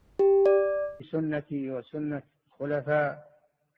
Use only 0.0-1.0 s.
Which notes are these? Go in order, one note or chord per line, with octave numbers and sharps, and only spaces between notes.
G4
D5